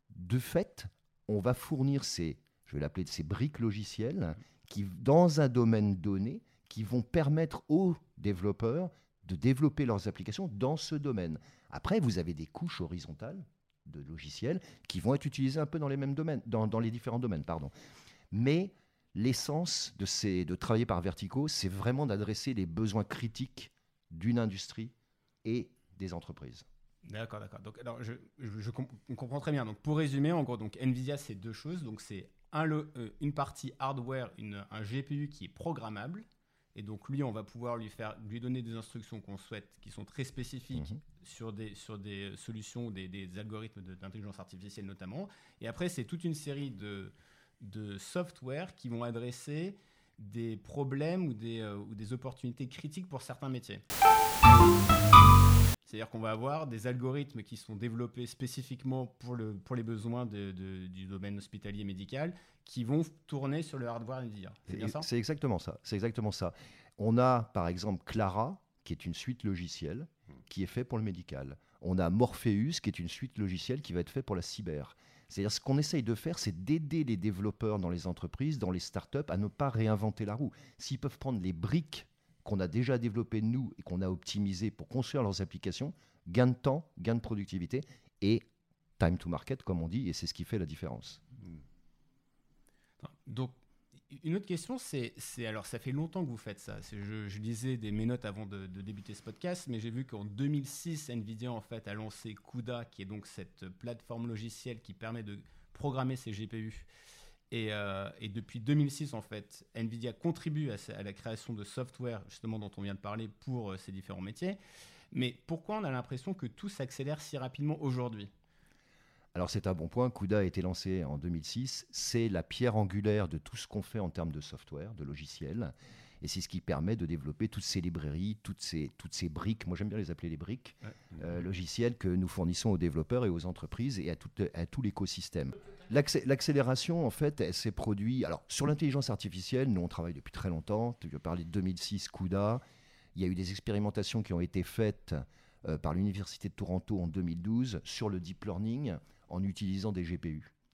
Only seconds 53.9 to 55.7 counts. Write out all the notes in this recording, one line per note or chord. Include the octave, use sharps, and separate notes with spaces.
A4 G5
F2 A#2 A5 D6 E6
G2 F4
G#2 E5
F#1 B5 D6 D#6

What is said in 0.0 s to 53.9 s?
de fait, on va fournir ces, je vais l'appeler ces briques logicielles, qui, dans un domaine donné, qui vont permettre aux développeurs de développer leurs applications dans ce domaine. Après, vous avez des couches horizontales de logiciels qui vont être utilisées un peu dans les mêmes domaines, dans, les différents domaines, pardon. Mais l'essence de, ces, de travailler par verticaux, c'est vraiment d'adresser les besoins critiques d'une industrie et des entreprises. D'accord, d'accord. Donc, alors, je, je, comprends très bien. Donc, pour résumer, en gros, donc Nvidia, c'est deux choses. Donc, c'est un, euh, une partie hardware, une, un GPU qui est programmable, et donc lui, on va pouvoir lui faire, lui donner des instructions qu'on souhaite, qui sont très spécifiques mhm. sur des sur des solutions, des, des algorithmes d'intelligence artificielle notamment. Et après, c'est toute une série de de software qui vont adresser des problèmes ou des, euh, ou des opportunités critiques pour certains métiers.